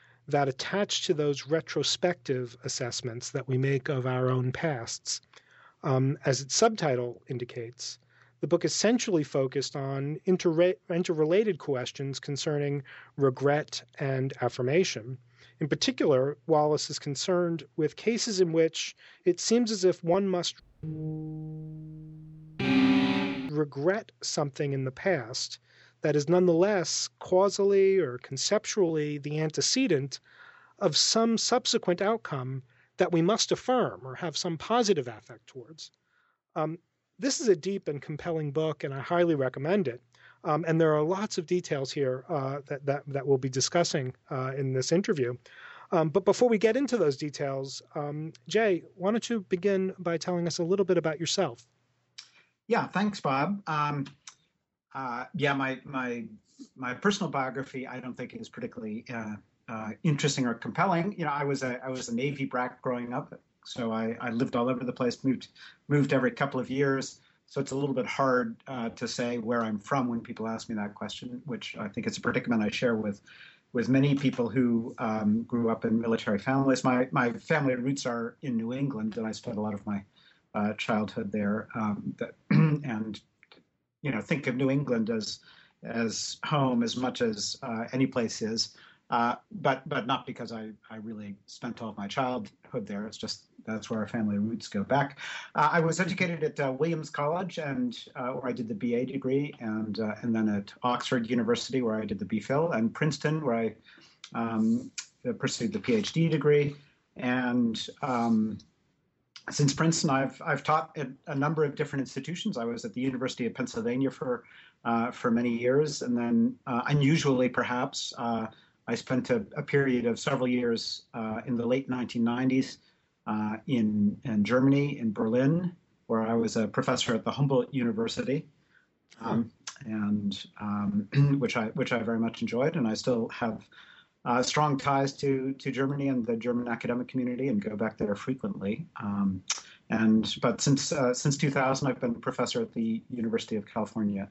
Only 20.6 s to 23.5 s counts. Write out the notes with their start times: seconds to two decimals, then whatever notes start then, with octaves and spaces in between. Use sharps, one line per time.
20.83 D#3
22.60 C3 G3 C#4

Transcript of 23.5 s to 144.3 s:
regret something in the past that is nonetheless causally or conceptually the antecedent of some subsequent outcome that we must affirm or have some positive affect towards. Um, this is a deep and compelling book, and I highly recommend it. Um, and there are lots of details here uh, that, that, that we'll be discussing uh, in this interview. Um, but before we get into those details, um, Jay, why don't you begin by telling us a little bit about yourself? Yeah, thanks, Bob. Um, uh, yeah, my my my personal biography, I don't think is particularly uh, uh, interesting or compelling. You know, I was a I was a Navy brat growing up, so I, I lived all over the place, moved moved every couple of years. So it's a little bit hard uh, to say where I'm from when people ask me that question, which I think it's a predicament I share with with many people who um, grew up in military families. My my family roots are in New England, and I spent a lot of my uh, childhood there. Um, that, and you know, think of New England as as home as much as uh, any place is. Uh, but but not because I, I really spent all of my childhood there. It's just that's where our family roots go back. Uh, I was educated at uh, Williams College, and uh, where I did the BA degree, and uh, and then at Oxford University, where I did the BPhil, and Princeton, where I um, pursued the PhD degree, and um, since Princeton, I've I've taught at a number of different institutions. I was at the University of Pennsylvania for for many years, and then unusually, perhaps, I spent a, a, period of several years uh, in the late 1990s uh, in in Germany, in Berlin, where I was a professor at the Humboldt University, um, and um, which I which I very much enjoyed, and I still have uh, strong ties to to Germany and the German academic community, and go back there frequently. Um, and but since uh, since 2000, I've been a professor at the University of California